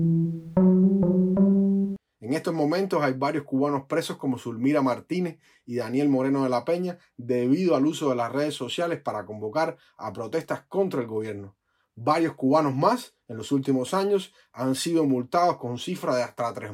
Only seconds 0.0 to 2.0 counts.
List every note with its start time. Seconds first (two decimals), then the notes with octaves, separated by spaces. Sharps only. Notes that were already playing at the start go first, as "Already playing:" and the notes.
Already playing: E3
0.57 F#3
0.83 G3
1.03 F3
1.10 F#3
1.37 G3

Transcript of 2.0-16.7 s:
En estos momentos hay varios cubanos presos como Zulmira Martínez y Daniel Moreno de la Peña debido al uso de las redes sociales para convocar a protestas contra el gobierno. Varios cubanos más en los últimos años han sido multados con cifra de hasta 3